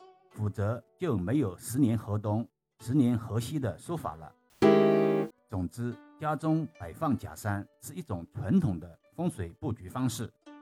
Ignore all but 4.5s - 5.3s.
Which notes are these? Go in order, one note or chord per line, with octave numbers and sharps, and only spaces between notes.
D#3 G#3 C#4 E4 G4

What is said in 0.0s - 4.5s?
否则就没有十年河东、十年河西的说法了。